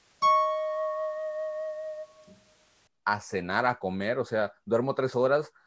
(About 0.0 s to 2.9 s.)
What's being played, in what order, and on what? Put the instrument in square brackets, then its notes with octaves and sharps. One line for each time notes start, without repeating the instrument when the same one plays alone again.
[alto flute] D#5 [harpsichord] C#6